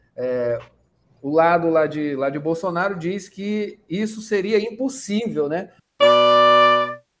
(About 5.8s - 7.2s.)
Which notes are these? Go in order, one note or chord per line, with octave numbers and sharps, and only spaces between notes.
B2 D5